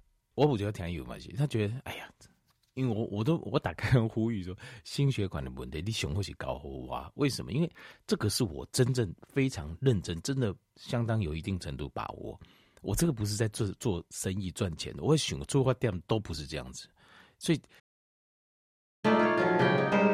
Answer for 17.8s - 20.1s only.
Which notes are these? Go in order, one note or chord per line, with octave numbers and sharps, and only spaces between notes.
A3 D#4 F4 D5
F4 C#5
F3 F#3 F4
C#3 G4 F#5 G5
D#4
G3 G#3 A#4 C5